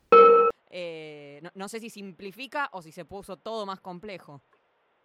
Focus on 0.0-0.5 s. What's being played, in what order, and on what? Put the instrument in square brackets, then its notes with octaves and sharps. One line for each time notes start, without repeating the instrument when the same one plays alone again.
[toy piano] A#4